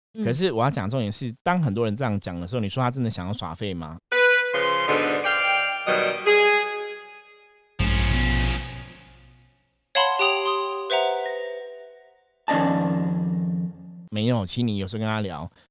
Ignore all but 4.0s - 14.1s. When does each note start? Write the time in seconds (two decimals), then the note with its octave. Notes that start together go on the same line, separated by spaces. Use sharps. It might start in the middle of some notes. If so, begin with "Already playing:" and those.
4.11 B4
4.53 C#3 F3 C6
4.87 G#2 B2 D3
5.24 D5 F5 G5
5.86 B2 D#3 F#3 G3 D#5
6.26 G#4
7.80 A#1 G2 F3 G#3 A3 C#4
8.11 B2 B3
9.95 C#5 F5 F#5 A5 B5 C6
10.19 G4 C#5 G5 D#6 F7
10.46 C6 D#6
10.90 B4 C5 E5 F#5 A#5
11.26 A#6
12.48 F2 D#3 C#4 D5 D#5 A5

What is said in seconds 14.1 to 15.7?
没有。其实你有时候跟他聊，